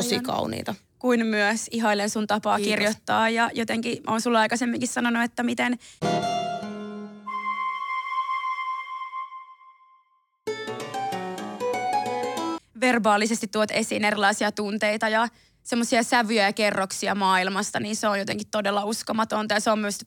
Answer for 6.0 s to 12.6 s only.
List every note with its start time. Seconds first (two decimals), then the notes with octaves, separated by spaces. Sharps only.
6.02 B2 E3 G3 G#3 D4 F5
6.22 E5 F5
6.63 G#3
7.26 C6 C#6
10.47 A4
10.67 B2
10.80 D3
10.94 G5
11.12 F#3
11.38 G#2
11.60 B4
11.73 F#5
11.93 G#5
12.06 B3
12.23 C5
12.37 E4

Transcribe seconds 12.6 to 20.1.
verbaalisesti tuot esiin erilaisia tunteita ja semmoisia sävyjä ja kerroksia maailmasta, niin se on jotenkin todella uskomatonta ja se on myös